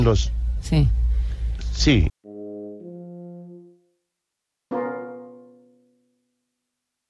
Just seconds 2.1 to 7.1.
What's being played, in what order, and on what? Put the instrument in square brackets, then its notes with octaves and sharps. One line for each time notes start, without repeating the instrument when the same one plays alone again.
[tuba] G#2
F3
[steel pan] B3 C#4 F4 A#4